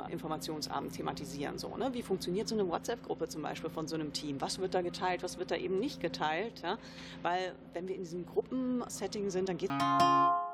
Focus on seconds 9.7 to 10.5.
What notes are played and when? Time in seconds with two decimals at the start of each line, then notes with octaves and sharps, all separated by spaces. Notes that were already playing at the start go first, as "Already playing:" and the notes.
Already playing: C#3 C#4
9.80 F4
10.00 F4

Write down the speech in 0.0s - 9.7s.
Informationsabend thematisieren. So, ne? Wie funktioniert so eine WhatsApp-Gruppe zum Beispiel von so einem Team? Was wird da geteilt, was wird da eben nicht geteilt? Ja? Weil wenn wir in diesem Gruppensetting sind, dann geht